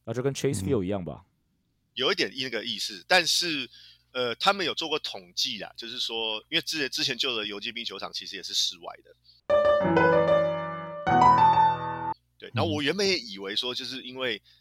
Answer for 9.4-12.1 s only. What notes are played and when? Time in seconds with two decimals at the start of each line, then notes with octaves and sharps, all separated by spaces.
9.50 D5
9.65 D5
9.80 F#2 E3
9.97 B4
10.13 D5
10.28 D5
11.07 E2 B2 F#5
11.21 B5
11.38 A5
11.53 A5